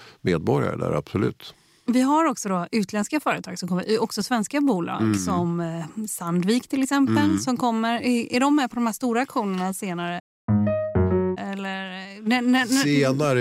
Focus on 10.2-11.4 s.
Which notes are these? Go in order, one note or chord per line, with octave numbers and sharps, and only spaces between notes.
G#2
D#5
F#2
F#3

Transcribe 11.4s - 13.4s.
Eller, när, när, senare?